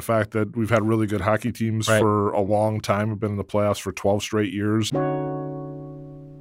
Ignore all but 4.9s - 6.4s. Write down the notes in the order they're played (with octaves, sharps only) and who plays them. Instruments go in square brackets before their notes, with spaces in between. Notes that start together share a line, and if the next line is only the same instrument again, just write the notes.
[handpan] D3 C#4 D#4 F#4 C#5 F#5